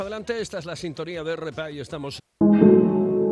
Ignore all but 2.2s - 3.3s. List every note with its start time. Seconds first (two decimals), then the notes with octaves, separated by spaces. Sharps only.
2.41 E3 G#3
2.61 F#3 A3